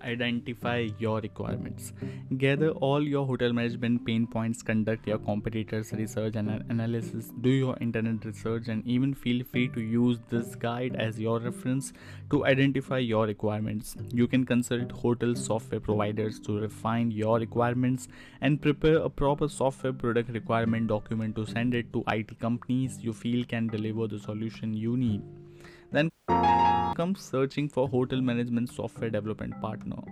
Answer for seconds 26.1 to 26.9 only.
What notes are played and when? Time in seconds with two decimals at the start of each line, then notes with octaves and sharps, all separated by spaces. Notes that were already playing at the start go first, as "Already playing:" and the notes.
26.28 F2 F3 A#3 A#5
26.43 G#5
26.48 A#5
26.59 A#5
26.65 G#5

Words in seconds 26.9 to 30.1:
comes searching for hotel management software development partner.